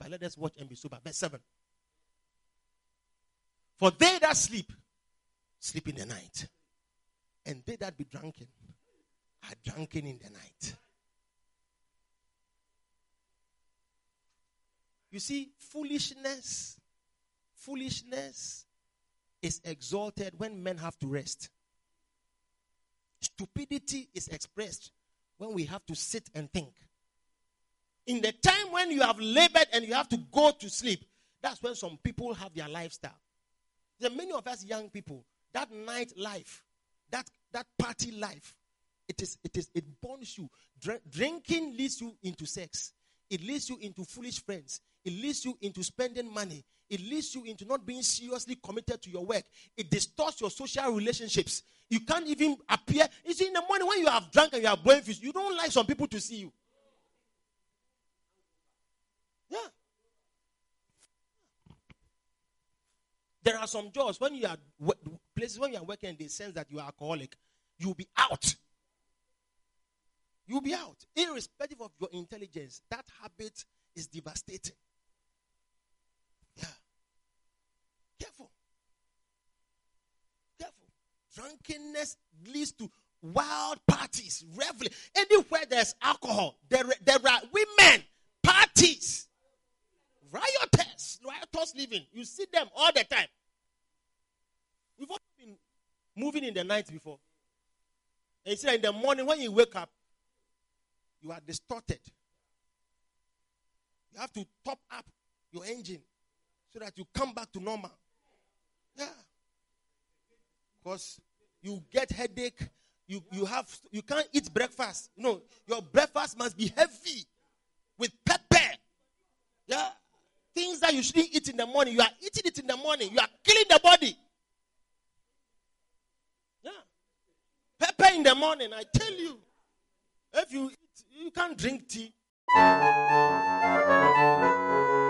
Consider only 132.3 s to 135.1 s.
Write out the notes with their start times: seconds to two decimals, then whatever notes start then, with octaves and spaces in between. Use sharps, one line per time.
132.49 B5
132.54 F#2 A5
132.72 D3
132.81 G#5
132.90 D3
133.08 D3 A5
133.25 F#2
133.43 F#2
133.61 F#2 F5
133.75 F#2 D5
133.88 C#5
133.96 D3
134.02 B5
134.15 D3 A5
134.32 F#2
134.41 B4
134.50 F#2
134.69 C#3
134.86 C#3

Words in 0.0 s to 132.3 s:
but let us watch and be sober. Verse 7. For they that sleep, sleep in the night. And they that be drunken are drunken in the night. You see, foolishness, foolishness is exalted when men have to rest. Stupidity is expressed when we have to sit and think. In the time when you have labored and you have to go to sleep, that's when some people have their lifestyle. There are many of us young people, that night life, that, that party life, it is, it is, it bonds you. drinking leads you into sex. It leads you into foolish friends. It leads you into spending money. It leads you into not being seriously committed to your work. It distorts your social relationships. You can't even appear. You see, in the morning when you have drunk and you are blowing you don't like some people to see you. Yeah. There are some jobs when you are places when you are working they sense that you are alcoholic, you'll be out. You'll be out. Irrespective of your intelligence, that habit is devastating. Yeah. Careful. Careful. Drunkenness leads to wild parties, reveling. Anywhere there's alcohol, there, there are women, parties, rioters, rioters living. You see them all the time. We've all been moving in the night before. And you see in the morning when you wake up, you are distorted. You have to top up your engine so that you come back to normal. Yeah. Because you get headache, you, you have you can't eat breakfast. No, your breakfast must be heavy with pepper. Yeah. Things that you shouldn't eat in the morning, you are eating it in the morning. You are killing the body. Yeah. Pepper in the morning, I tell you. If you eat, you can't drink tea